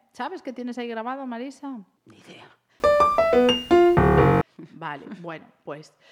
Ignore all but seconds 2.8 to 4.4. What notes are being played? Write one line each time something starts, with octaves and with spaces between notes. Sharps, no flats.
D5
D6
E5
B3
F7
F4
D1
F#1